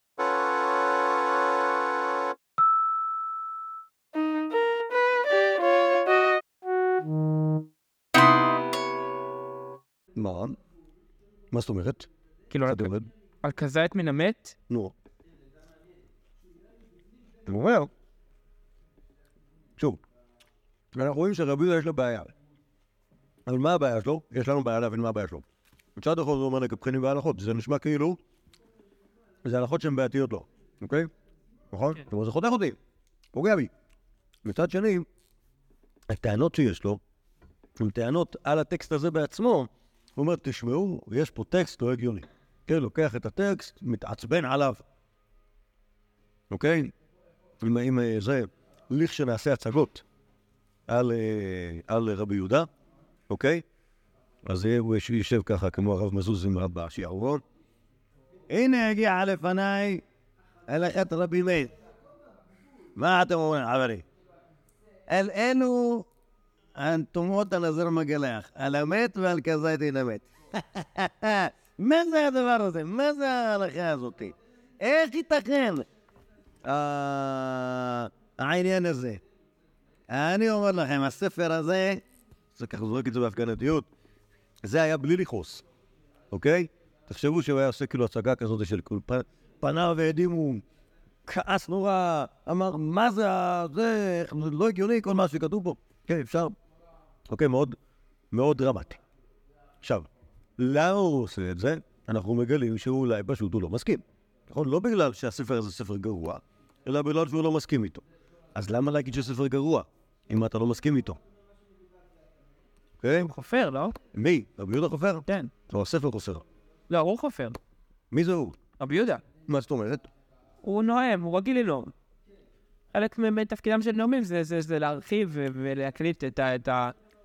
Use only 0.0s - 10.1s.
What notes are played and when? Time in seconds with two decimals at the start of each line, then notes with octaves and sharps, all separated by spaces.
0.19 C#4 F4 A4 B4 C#5 F#5
2.58 E6
4.14 D#4
4.52 A#4
4.92 B4
5.26 G4 D5
5.60 F4 C#5
6.07 F#4 D#5
6.65 F#4
7.01 D#3
8.14 C3 B3 D#4 E4 C6
8.73 C#5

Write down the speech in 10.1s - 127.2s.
מה? מה זאת אומרת? כאילו, על- כזית מן המת, נו. הוא אומר, שוב, אנחנו רואים שרבי יהודה יש לו בעיה. אבל מה הבעיה שלו? יש לנו בעיה להבין מה הבעיה שלו. מצד אחד הוא אומר לקפחנים בהלכות, זה נשמע כאילו זה הלכות שהן בעייתיות לו, אוקיי? נכון? זאת אומרת, זה חותך אותי, פוגע בי. מצד שני, הטענות שיש לו, הן טענות על הטקסט הזה בעצמו, הוא אומר, תשמעו, יש פה טקסט לא הגיוני. כן, לוקח את הטקסט, מתעצבן עליו, אוקיי? עם, עם אה, זה, לכשנעשה הצגות על, אה, על רבי יהודה, אוקיי? אז הוא יושב ככה כמו הרב מזוז עם רב שיערון. הנה הגיע לפניי הלכת רבי מאיר. מה אתם אומרים, חברים? על אלו התומות הנזר מגלח, על המת ועל כזית אין המת. מה זה הדבר הזה? מה זה ההלכה הזאת? איך ייתכן אה, העניין הזה? אני אומר לכם, הספר הזה, זה ככה זורק את זה בהפגנתיות, זה היה בלי לכעוס, אוקיי? תחשבו שהוא היה עושה כאילו הצגה כזאת של כאילו פניו והדימו, כעס נורא, אמר, מה זה, זה לא הגיוני כל מה שכתוב פה. כן, אפשר. אוקיי, מאוד, מאוד דרמטי. עכשיו, למה הוא עושה את זה? אנחנו מגלים שאולי פשוט הוא לא מסכים. נכון? לא בגלל שהספר הזה ספר גרוע, אלא בגלל שהוא לא מסכים איתו. אז למה להגיד שספר גרוע, אם אתה לא מסכים איתו? הוא חופר, לא? מי? רבי יהודה חופר? כן. או הספר חופר. לא, הוא חופר. מי זה הוא? רבי יהודה. מה זאת אומרת? הוא נואם, הוא רגיל לנאום. חלק מתפקידם של נאומים זה, זה, זה להרחיב ולהקליט את, ה, את, ה,